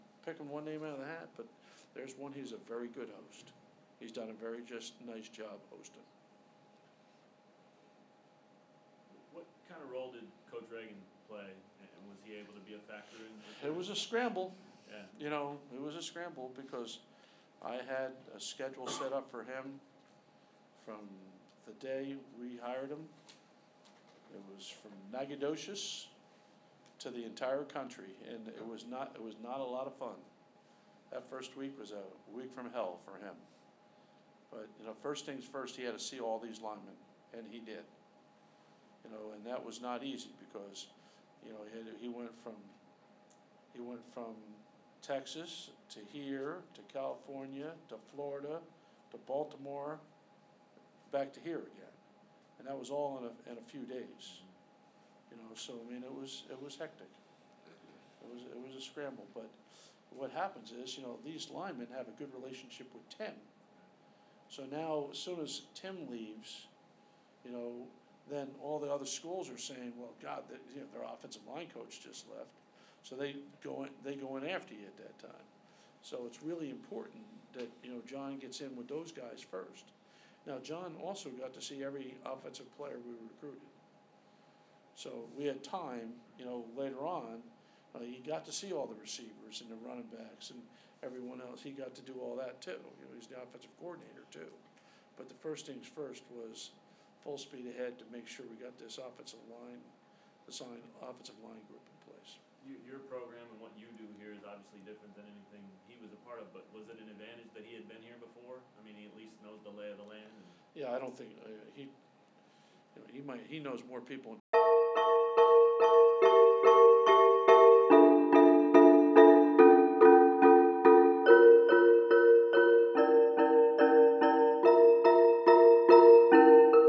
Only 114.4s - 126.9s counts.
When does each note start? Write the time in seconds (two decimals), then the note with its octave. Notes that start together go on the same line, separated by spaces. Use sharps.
114.53 A#4 E5 A5 C#6
114.96 A#4 E5 A5 C#6
115.37 A#4 E5 A5 C#6
115.80 A#4 E5 A5 C#6
116.22 G4 A#4 E5 A5 C#6
116.63 G4 A#4 E5 A5 C#6
117.06 G4 A#4 E5 A5 C#6
117.48 G4 A#4 E5 A5 C#6
117.90 D4 F4 A4 E5
118.33 D4 F4 A4 E5
118.74 D4 F4 A4 E5
119.16 D4 F4 A4 E5
119.59 C#4 F4 A4
120.01 C#4 F4 A4
120.42 C#4 F4 A4
120.85 C#4 F4 A4
121.26 F4 A#4 C#5
121.69 F4 A#4 C#5
122.11 F4 A#4 C#5
122.53 F4 A#4 C#5
122.95 C#4 E4 A#4 D5
123.37 C#4 E4 A#4 D5
123.78 C#4 E4 A#4 D5
124.21 C#4 E4 A#4 D5
124.63 F4 A#4 E5 A#5
125.04 F4 A#4 E5 A#5
125.46 F4 A#4 E5 A#5
125.89 F4 A#4 E5 A#5
126.32 C#4 E4 A#4
126.73 A#4